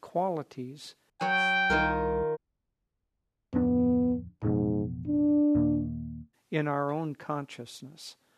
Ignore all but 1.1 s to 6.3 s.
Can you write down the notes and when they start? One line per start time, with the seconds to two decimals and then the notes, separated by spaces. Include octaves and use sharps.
1.21 F#3 C#5 G5
1.70 C2 D#3 F4 A#4
3.54 D1 F2 B3 D4
4.43 A1 F2 G#2 B2
5.07 D4
5.55 D#2 A#2